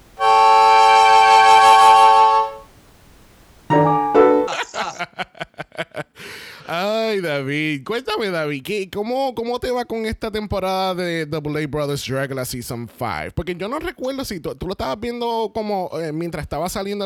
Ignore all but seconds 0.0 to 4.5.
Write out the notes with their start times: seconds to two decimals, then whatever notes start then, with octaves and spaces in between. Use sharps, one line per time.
0.20 A4 C#5 G5
3.70 D3 D#3 D5 A#5
3.85 G#5 D6
4.14 D4 F#4 A4 B4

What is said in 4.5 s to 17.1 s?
Ay, David. Cuéntame, David, ¿qué, cómo, ¿cómo te va con esta temporada de Double A Brothers Dragula Season 5? Porque yo no recuerdo si tú, tú lo estabas viendo como eh, mientras estaba saliendo